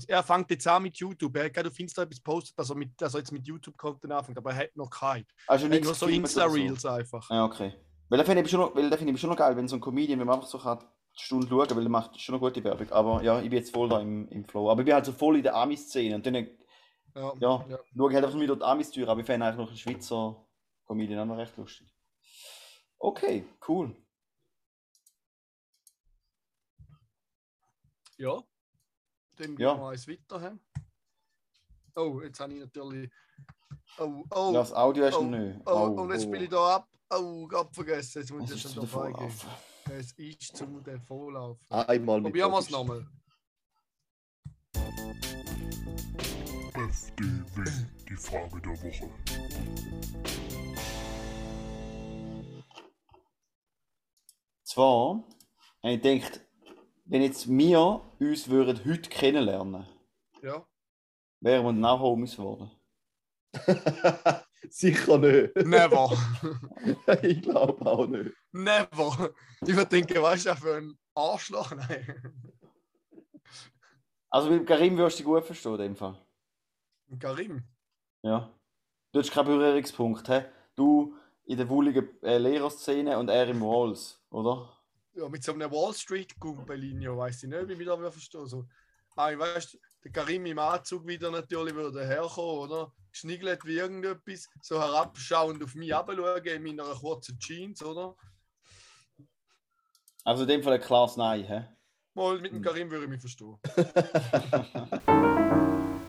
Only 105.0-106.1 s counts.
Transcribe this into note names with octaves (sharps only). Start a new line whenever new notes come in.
F#2 D#3 A4
A#4
E4
F#2 D#3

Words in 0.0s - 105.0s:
Er fängt jetzt an mit YouTube. Er hat gerade auf Insta etwas gepostet, dass er, mit, dass er jetzt mit YouTube-Content anfängt, aber er hat noch keinen. Also nichts nur so Insta-Reels einfach. Ja, okay. Weil das finde ich finde ich schon noch geil, wenn so ein Comedian, wenn man einfach so kann, eine Stunde schauen, weil er macht schon noch gute Werbung. Aber ja, ich bin jetzt voll da im, im Flow. Aber ich bin halt so voll in der Ami-Szene und dann Ja, Ja. ja. schaue ich halt einfach wieder die Amis-Tür, aber ich fände eigentlich noch einen Schweizer Comedian auch noch recht lustig. Okay, cool. ja. Dann Ja. gehen wir eins weiter. He? Oh, jetzt habe ich natürlich. Oh, oh. Das Audio hast du oh, nicht. oh, und jetzt spiele ich da ab. Oh, Gott vergessen. Jetzt muss Es ich ist schon zu der dabei gehen. Vorlauf. Es ist zu der Vorlauf. Einmal mit Probieren wir es nochmal. FDW, die Frage der Woche. Zwar, ich gedacht, wenn jetzt wir uns würden heute kennenlernen Ja. wären wir auch Homies geworden. Sicher nicht. Never. ich glaube auch nicht. Never. Ich würde denken, was ist das für ein Arschloch? Nein. Also mit Karim wirst du dich gut verstehen, in dem Fall. Karim. Ja. Du hast keinen Berührungspunkt, hä? Du in der wohligen äh, Lehrerszene und er im Walls, oder? Ja, mit so einem Wall Street Gumpelinho, weiß ich nicht, wie ich da verstehe. So, ah, ich weißt, der Karim im Anzug wieder natürlich würde herkommen, oder? Schniggelt wie irgendetwas, so herabschauend auf mich herabschauen in meiner kurzen Jeans, oder? Also in dem Fall ein klares Nein, hä? Mal mit dem Karim würde ich mich verstehen.